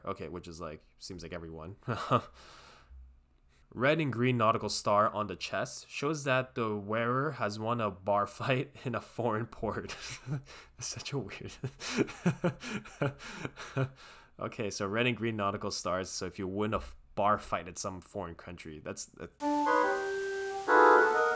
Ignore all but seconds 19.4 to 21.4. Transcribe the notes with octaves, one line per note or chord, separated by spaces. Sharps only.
D4
D#4 B4 C#5 C6
G4
D#4 F4 F#4 G#4 A4 B4
A4 F#5
A#4 D#5 F#5